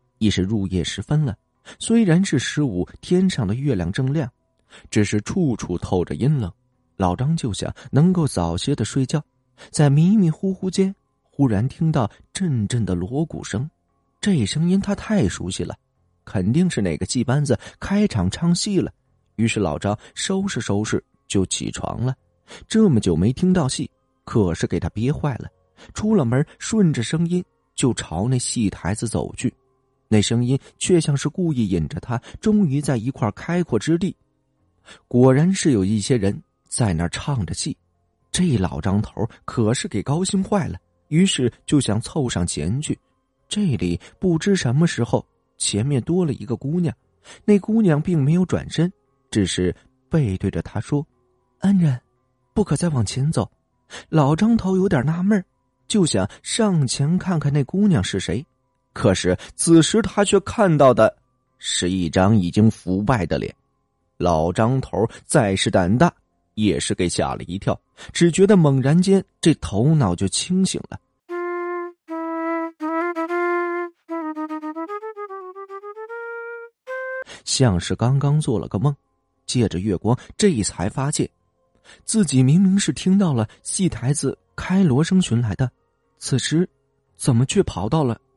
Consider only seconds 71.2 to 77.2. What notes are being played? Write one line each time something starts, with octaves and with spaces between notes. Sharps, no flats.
F4
E4
D#4
E4
F4
E4
F4
E4
D#4
D#4
D#4
D#4
E4
G#4
A4
G#4
G4
F#4
G4
G4
G#4
A4
A#4
C5